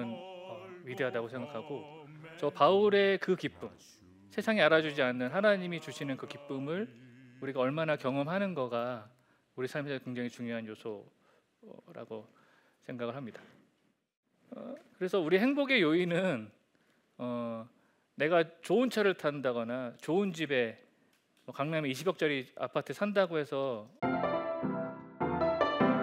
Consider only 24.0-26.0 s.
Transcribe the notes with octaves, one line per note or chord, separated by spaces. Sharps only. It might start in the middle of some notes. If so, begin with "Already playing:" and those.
C3 F3 C4 F5
E5
D5
E4 E5
C3 E3 G3
E2 D3 F3 B3 F4 F5
E4 E5
D4 D5
C3 E3 G3 B3 C4 C5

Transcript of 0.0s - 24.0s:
어, 위대하다고 생각하고 저 바울의 그 기쁨, 세상이 알아주지 않는 하나님이 주시는 그 기쁨을 우리가 얼마나 경험하는 거가 우리 삶에서 굉장히 중요한 요소라고 생각을 합니다. 어, 그래서 우리 행복의 요인은 어, 내가 좋은 차를 탄다거나 좋은 집에 뭐 강남에 20억짜리 아파트 산다고 해서